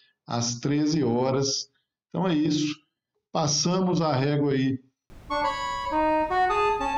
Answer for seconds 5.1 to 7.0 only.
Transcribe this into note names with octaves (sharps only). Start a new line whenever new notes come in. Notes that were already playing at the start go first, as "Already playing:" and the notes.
D4 C#6
C#5 B5
D#4
F#4
G#4 A5 D#6
C#4 A5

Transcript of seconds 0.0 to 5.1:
às 13 horas. Então é isso. Passamos a régua aí